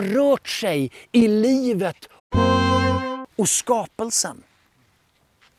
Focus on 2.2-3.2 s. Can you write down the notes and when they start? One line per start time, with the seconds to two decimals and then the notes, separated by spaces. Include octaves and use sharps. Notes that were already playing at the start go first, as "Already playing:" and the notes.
2.34 F#2 A#3 C4 C5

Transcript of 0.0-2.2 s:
rört sig i livet